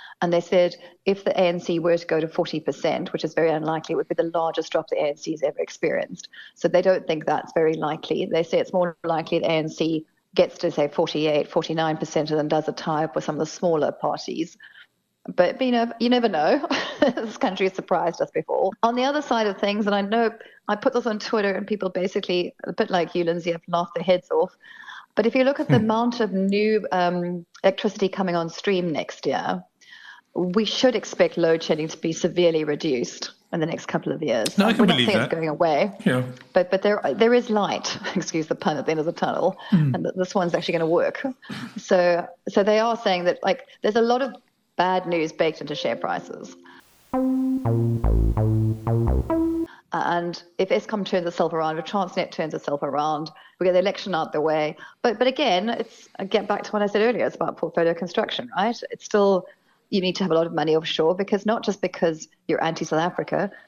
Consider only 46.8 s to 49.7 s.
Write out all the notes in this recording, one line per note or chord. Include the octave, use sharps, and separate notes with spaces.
C4
A#2
A1
A2
A#2
C2
E4